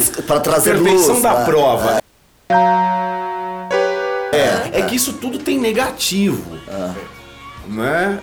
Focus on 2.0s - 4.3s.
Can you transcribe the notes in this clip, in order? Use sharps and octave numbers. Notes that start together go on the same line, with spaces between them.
F#3 F5 A#5 G6
G4 B4 C#5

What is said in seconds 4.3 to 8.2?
É, É, é, que isso tudo tem negativo. Né?